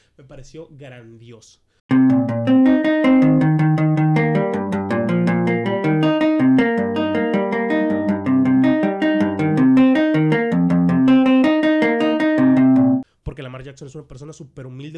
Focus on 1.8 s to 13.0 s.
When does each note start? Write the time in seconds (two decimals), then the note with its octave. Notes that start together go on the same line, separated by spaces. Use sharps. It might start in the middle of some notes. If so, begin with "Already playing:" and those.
1.91 C3
2.10 A#2
2.29 A#2
2.47 C4
2.66 D#4
2.84 D#4
3.04 C4
3.22 D#3
3.41 D#3
3.59 D#3
3.78 D#3
3.97 D#3
4.16 A#3
4.35 G3
4.53 G2
4.72 G2
4.91 A#2
5.09 F3
5.27 A#2
5.47 A#3
5.66 G3
5.84 D#3
6.03 D#4
6.21 D#4
6.39 C3
6.58 A#3
6.78 G2
6.96 D#4
7.15 A#3
7.34 G3
7.52 A#3
7.70 D#4
7.90 G2
8.09 G2
8.26 C3
8.45 C3
8.64 D#4
8.83 G3
9.02 D#4
9.20 G2
9.39 D#3
9.57 C3
9.77 C4
9.95 D#4
10.14 D#3
10.32 A#3
10.52 F2
10.70 F2
10.89 C3
11.08 C4
11.26 C4
11.44 D#4
11.63 D#4
11.82 A#3
12.00 D#4
12.20 D#4
12.38 C3
12.57 C3
12.76 A#2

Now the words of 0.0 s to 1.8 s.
Me pareció grandioso.